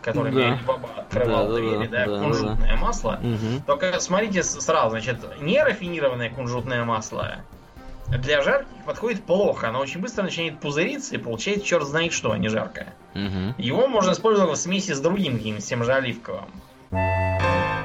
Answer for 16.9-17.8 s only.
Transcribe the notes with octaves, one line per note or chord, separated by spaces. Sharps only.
F#2 E5 A5
G#1 C5 A5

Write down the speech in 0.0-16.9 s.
которыми Да. баба открывал Да, да, двери, да, да, да, кунжутное масло. Мгм. Только смотрите сразу, значит, нерафинированное кунжутное масло для жарки подходит плохо. Оно очень быстро начинает пузыриться и получается черт знает что, а не жаркое. Мгм. Его можно использовать в смеси с другим каким-нибудь, тем же оливковым.